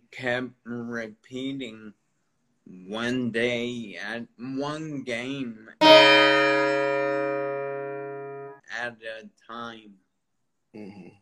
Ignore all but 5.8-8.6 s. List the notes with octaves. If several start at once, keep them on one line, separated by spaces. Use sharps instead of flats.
C#3 D#4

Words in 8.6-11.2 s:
at a time. Hmm